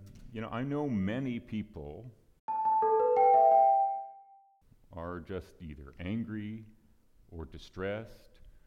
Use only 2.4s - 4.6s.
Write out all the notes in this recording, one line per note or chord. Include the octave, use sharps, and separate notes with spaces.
A5
A5
A4
B4
G5
E5
G5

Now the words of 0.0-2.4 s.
you know, I know many people